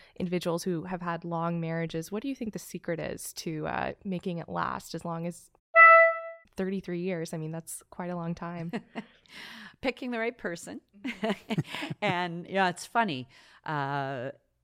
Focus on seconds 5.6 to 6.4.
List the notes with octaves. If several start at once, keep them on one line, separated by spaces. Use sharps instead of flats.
E5